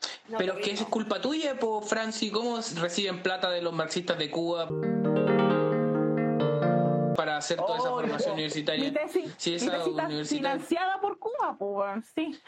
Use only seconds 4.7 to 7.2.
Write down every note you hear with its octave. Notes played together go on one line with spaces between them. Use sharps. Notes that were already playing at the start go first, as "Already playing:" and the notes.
Already playing: D#3 G4 A#4
G3 A#3
D#3 A#4 D5
G#4 C5
G3 A#3 G4 A#4
G4 A#4
D#3 G#4 C5
A#3
D#3
A#3
D3 A#4 D5
F3 A#3 D5 F5
D3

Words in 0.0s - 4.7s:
pero que es culpa tuya, pues, Franci, ¿cómo reciben plata de los marxistas de Cuba